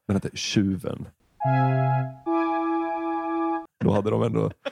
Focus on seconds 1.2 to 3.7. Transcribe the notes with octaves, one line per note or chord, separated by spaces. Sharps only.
C3 E5 F5 G#5
E4 G#5 D6